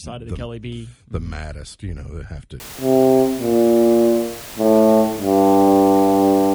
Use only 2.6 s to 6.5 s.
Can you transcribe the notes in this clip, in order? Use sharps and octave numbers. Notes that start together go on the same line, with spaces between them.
C3
A#2
A2
G2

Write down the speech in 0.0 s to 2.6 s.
side of the, Kelly B. the maddest, you know, that have to